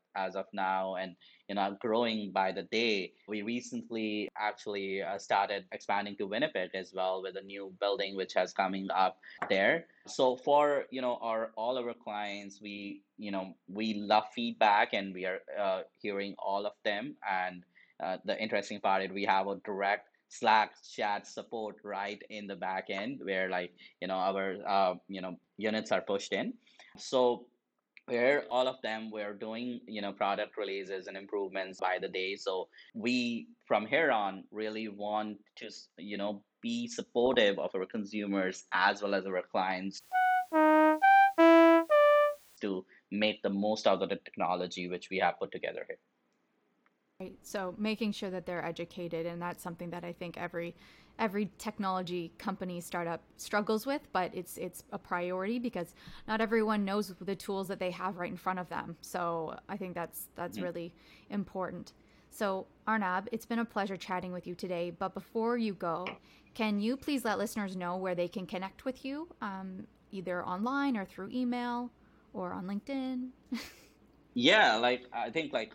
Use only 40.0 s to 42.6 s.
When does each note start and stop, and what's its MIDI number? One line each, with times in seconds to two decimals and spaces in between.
40.13 40.39 78
40.53 40.94 63
41.02 41.27 79
41.38 41.79 64
41.91 42.30 74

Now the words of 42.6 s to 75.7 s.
to make the most out of the technology which we have put together here. Right. So making sure that they're educated, and that's something that I think every every technology company startup struggles with, but it's it's a priority because not everyone knows the tools that they have right in front of them. So I think that's that's mm-hmm. really important. So Arnab, it's been a pleasure chatting with you today. But before you go, can you please let listeners know where they can connect with you, um, either online or through email or on LinkedIn? Yeah, like I think like